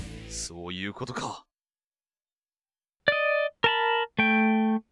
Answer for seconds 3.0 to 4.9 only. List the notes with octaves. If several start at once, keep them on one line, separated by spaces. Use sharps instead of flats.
D5 D#5
A#4 A5 B5
A3 G5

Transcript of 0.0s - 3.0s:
そういうことか。